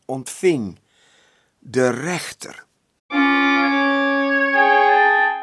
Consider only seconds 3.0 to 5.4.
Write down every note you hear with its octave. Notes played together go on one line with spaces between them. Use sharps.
C#4 F4 D6
C#5
G#4 G5
A5